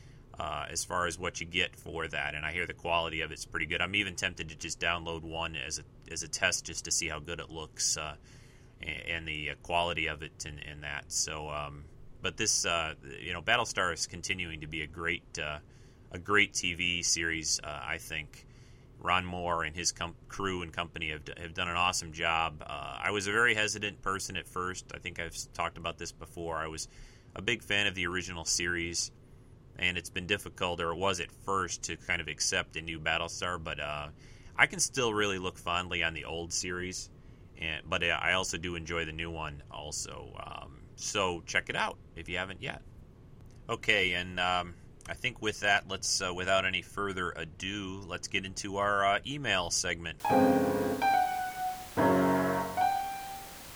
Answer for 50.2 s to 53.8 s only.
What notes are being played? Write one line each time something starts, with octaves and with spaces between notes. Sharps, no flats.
G#5
G1 F2 C#3 F3 G#3 G5
G5
F#5
F#1 F#2 C#3 F#3
F#5
G5